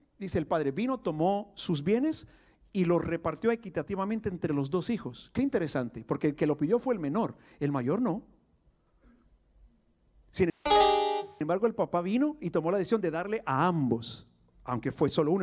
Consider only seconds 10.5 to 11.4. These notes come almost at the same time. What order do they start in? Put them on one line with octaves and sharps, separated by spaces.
D4 G#4 D#5 G4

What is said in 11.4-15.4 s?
embargo, el papá vino y tomó la decisión de darle a ambos, aunque fue solo uno